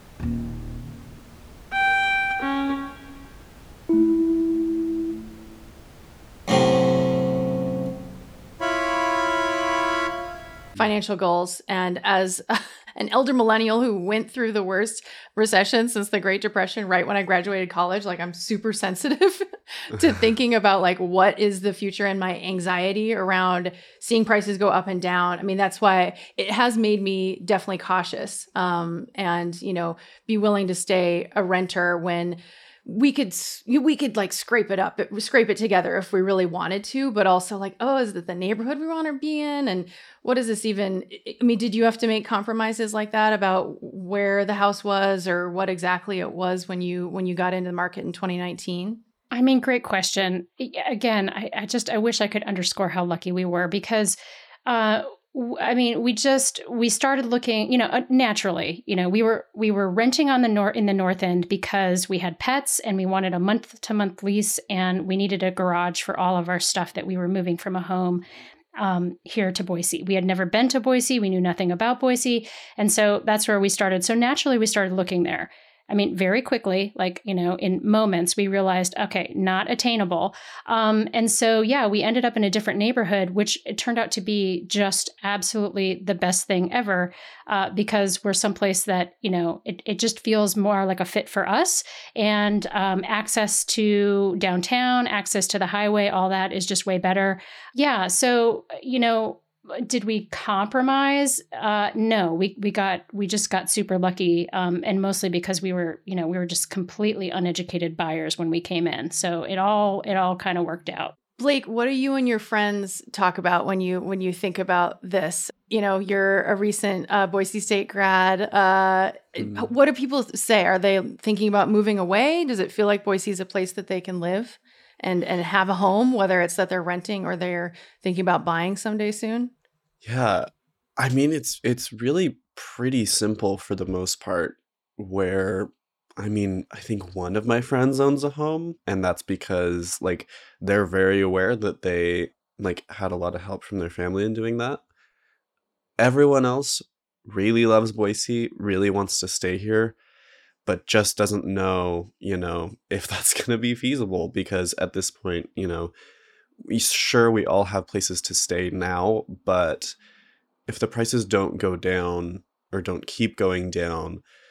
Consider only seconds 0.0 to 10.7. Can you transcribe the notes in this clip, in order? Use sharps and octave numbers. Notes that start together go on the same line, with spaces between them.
D#1 D#2
G5
C#4
A3 E4
F#2 A2 C3
E4 F4 C#5 B5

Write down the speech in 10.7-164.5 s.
financial goals. And as an elder millennial who went through the worst recession since the Great Depression, right when I graduated college, like I'm super sensitive to thinking about like what is the future and my anxiety around seeing prices go up and down. I mean, that's why it has made me definitely cautious um, and, you know, be willing to stay a renter when we could we could like scrape it up scrape it together if we really wanted to but also like oh is that the neighborhood we want to be in and what is this even i mean did you have to make compromises like that about where the house was or what exactly it was when you when you got into the market in 2019 I mean, great question. Again, I, I just I wish I could underscore how lucky we were because, uh, I mean, we just we started looking, you know, uh, naturally. You know, we were we were renting on the north in the north end because we had pets and we wanted a month to month lease and we needed a garage for all of our stuff that we were moving from a home um, here to Boise. We had never been to Boise. We knew nothing about Boise. And so that's where we started. So naturally, we started looking there. I mean, very quickly, like, you know, in moments, we realized, okay, not attainable. Um, and so, yeah, we ended up in a different neighborhood, which it turned out to be just absolutely the best thing ever uh, because we're someplace that, you know, it, it just feels more like a fit for us. And um, access to downtown, access to the highway, all that is just way better. Yeah. So, you know, did we compromise? Uh, no, we we got we just got super lucky, um, and mostly because we were you know we were just completely uneducated buyers when we came in, so it all it all kind of worked out. Blake, what do you and your friends talk about when you when you think about this? You know, you're a recent uh, Boise State grad. Uh, mm. What do people say? Are they thinking about moving away? Does it feel like Boise is a place that they can live? And and have a home, whether it's that they're renting or they're thinking about buying someday soon? Yeah. I mean it's it's really pretty simple for the most part where I mean, I think one of my friends owns a home and that's because like they're very aware that they like had a lot of help from their family in doing that. Everyone else really loves Boise, really wants to stay here but just doesn't know, you know, if that's going to be feasible because at this point, you know, we sure we all have places to stay now, but if the prices don't go down or don't keep going down,